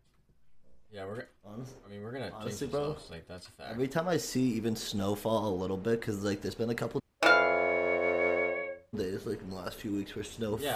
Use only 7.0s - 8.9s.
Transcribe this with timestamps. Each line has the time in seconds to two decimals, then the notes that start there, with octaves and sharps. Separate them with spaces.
7.23 F2 E3 C#5 F5